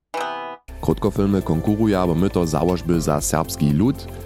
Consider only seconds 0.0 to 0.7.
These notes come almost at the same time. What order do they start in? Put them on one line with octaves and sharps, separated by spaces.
E3 C3 B3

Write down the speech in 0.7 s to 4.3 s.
Krótkofilmy konkuruja w myto założby za serbski lud.